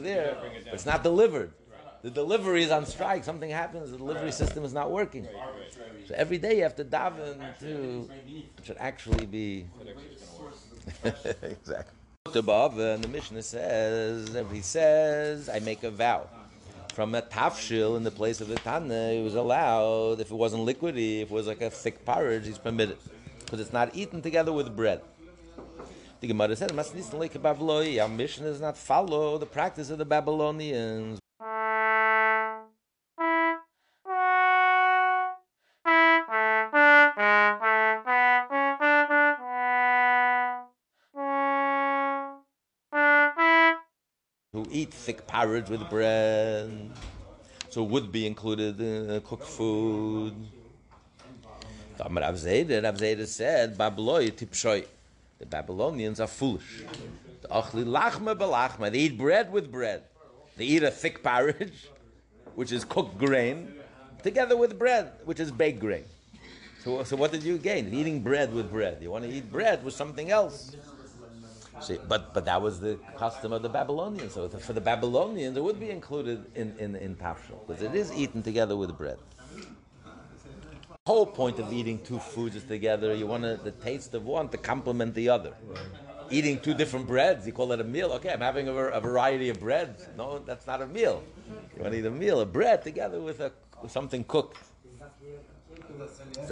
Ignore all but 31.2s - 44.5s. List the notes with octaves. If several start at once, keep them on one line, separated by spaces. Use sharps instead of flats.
A3
E4
F#4
E4
A3
D4
G#3
A3
B3
C#4
D4
D4
B3
C#4
D4
E4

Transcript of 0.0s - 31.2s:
there, but it's not delivered. The delivery is on strike. Something happens, the delivery system is not working. So every day you have to daven to it should actually be exactly. Above, and the Mishnah says, he says, I make a vow. From a tafshil in the place of the Tana, it was allowed. If it wasn't liquidy, if it was like a thick porridge, he's permitted. Because it's not eaten together with bread. The Gemara said, "Must listen like a Babyloi." Our Mishnah does not follow the practice of the Babylonians